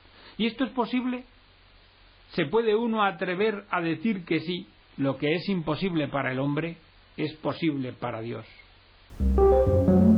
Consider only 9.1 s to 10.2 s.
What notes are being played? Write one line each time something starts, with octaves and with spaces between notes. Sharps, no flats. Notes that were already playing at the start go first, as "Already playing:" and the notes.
C2
G4
C5
F#2
F#3
A3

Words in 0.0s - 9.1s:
¿Y esto es posible? ¿Se puede uno atrever a decir que sí, lo que es imposible para el hombre es posible para Dios?